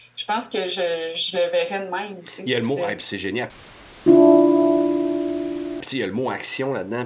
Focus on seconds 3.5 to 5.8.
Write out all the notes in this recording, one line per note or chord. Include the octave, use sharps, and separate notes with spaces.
D4 E4 F4